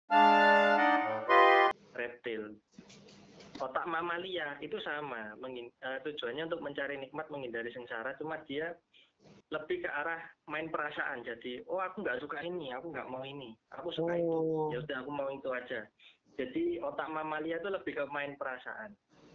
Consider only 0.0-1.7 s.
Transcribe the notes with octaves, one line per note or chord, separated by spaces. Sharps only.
G#3 D4 F5 A5 F6
D4 D#4 D5 D#5 F#5
A2
F4 G4 B4 D#5 C6